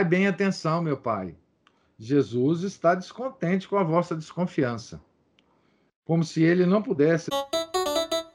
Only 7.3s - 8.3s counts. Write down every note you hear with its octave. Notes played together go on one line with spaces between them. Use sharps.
C#4
E4
F#4
D4
E4
E4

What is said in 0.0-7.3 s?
bem atenção, meu pai. Jesus está descontente com a vossa desconfiança, como se ele não pudesse,